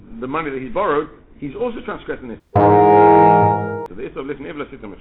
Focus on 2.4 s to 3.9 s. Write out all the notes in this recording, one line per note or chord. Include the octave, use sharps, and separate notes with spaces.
G#2 E3 G#4 A#4